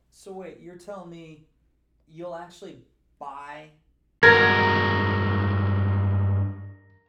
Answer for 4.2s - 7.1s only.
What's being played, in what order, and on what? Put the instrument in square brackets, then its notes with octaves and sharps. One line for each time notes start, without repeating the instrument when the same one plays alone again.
[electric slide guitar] G2 G#3 F#4 [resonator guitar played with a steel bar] A#4 [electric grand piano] G#6 [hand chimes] A#6